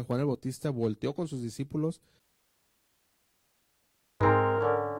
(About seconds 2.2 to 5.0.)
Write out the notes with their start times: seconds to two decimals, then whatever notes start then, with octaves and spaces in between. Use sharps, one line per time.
4.21 G#2 G#3 C4 A#4
4.61 D3 C#4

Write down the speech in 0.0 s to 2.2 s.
Juan el Bautista volteó con sus discípulos